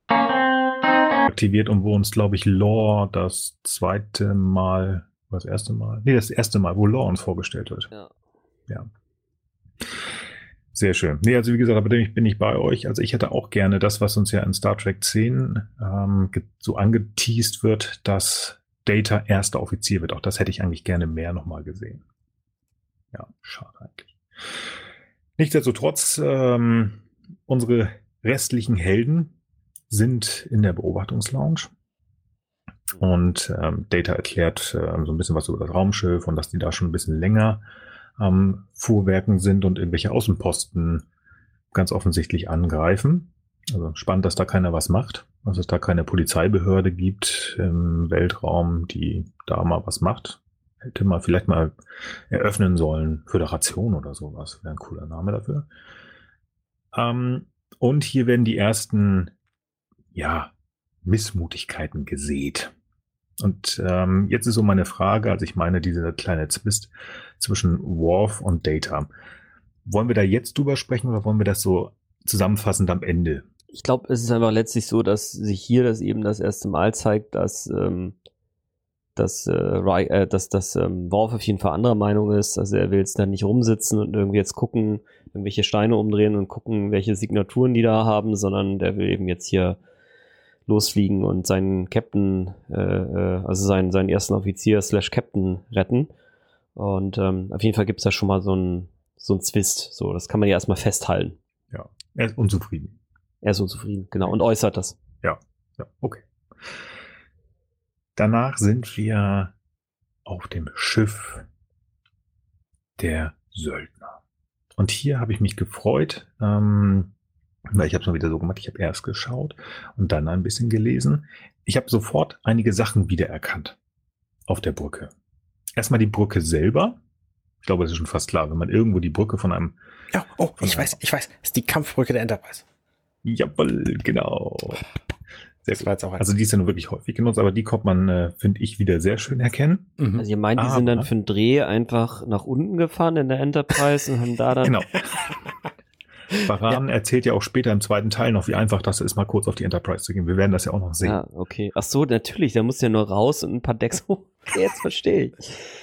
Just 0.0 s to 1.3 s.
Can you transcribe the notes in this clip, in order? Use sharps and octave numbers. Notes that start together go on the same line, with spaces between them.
A#3 C#4
C4
C4 D#4
A#3 C#4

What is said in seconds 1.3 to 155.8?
aktiviert und wo uns, glaube ich, Lore das zweite Mal das erste Mal? Nee, das erste Mal, wo Law uns vorgestellt wird. Ja. Ja. Sehr schön. Nee, also wie gesagt, aber bin ich bei euch. Also ich hätte auch gerne das, was uns ja in Star Trek 10 ähm, so angeteased wird, dass Data erster Offizier wird. Auch das hätte ich eigentlich gerne mehr nochmal gesehen. Ja, schade eigentlich. Nichtsdestotrotz, ähm, unsere restlichen Helden sind in der Beobachtungslounge. Und ähm, Data erklärt ähm, so ein bisschen was über das Raumschiff und dass die da schon ein bisschen länger am Fuhrwerken sind und irgendwelche Außenposten ganz offensichtlich angreifen. Also spannend, dass da keiner was macht, dass es da keine Polizeibehörde gibt im Weltraum, die da mal was macht. Hätte man vielleicht mal eröffnen sollen, Föderation oder sowas, wäre ein cooler Name dafür. Ähm, und hier werden die ersten, ja, Missmutigkeiten gesät. Und ähm, jetzt ist so meine Frage, also ich meine diese kleine Zwist zwischen Worf und Data. Wollen wir da jetzt drüber sprechen oder wollen wir das so zusammenfassend am Ende? Ich glaube, es ist einfach letztlich so, dass sich hier das eben das erste Mal zeigt, dass ähm, dass, äh, äh, dass, dass ähm, Worf auf jeden Fall anderer Meinung ist. Also er will jetzt da nicht rumsitzen und irgendwie jetzt gucken, irgendwelche Steine umdrehen und gucken, welche Signaturen die da haben, sondern der will eben jetzt hier losfliegen und seinen Captain, äh, äh, also seinen, seinen ersten Offizier slash Captain retten. Und ähm, auf jeden Fall gibt's da schon mal so ein so ein Zwist. So, das kann man ja erstmal festhalten. Ja, er ist unzufrieden. Er ist unzufrieden, genau, und äußert das. Ja, ja, okay. Danach sind wir auf dem Schiff der Söldner. Und hier habe ich mich gefreut, ähm, weil ich habe es mal wieder so gemacht, ich habe erst geschaut und dann ein bisschen gelesen. Ich habe sofort einige Sachen wiedererkannt auf der Brücke. Erstmal die Brücke selber. Ich glaube, es ist schon fast klar, wenn man irgendwo die Brücke von einem. Ja, oh, ich weiß, ich weiß. Das ist die Kampfbrücke der Enterprise. Jawohl, genau. Das gut. also die ist ja nur wirklich häufig genutzt, aber die kommt man, äh, finde ich, wieder sehr schön erkennen. Mhm. Also ihr meint, die ah, sind dann für einen Dreh einfach nach unten gefahren in der Enterprise und haben da dann. Genau. Baran ja. erzählt ja auch später im zweiten Teil noch, wie einfach das ist, mal kurz auf die Enterprise zu gehen. Wir werden das ja auch noch sehen. Ja, okay. Ach so, natürlich, da muss ja nur raus und ein paar Decks hoch. Jetzt verstehe ich.